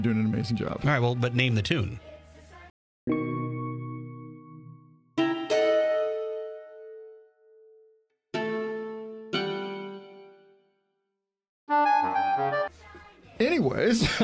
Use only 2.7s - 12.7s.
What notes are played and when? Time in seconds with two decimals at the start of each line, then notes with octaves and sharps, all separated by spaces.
3.07 B2 D#3 C#6
5.18 E4 G5 A#5
5.50 A4 D#5 F#5
8.34 A3 A4
9.33 G3 F#5 G5
11.69 D4
11.85 G#5
12.02 F#2
12.15 G5
12.37 C#3
12.52 D5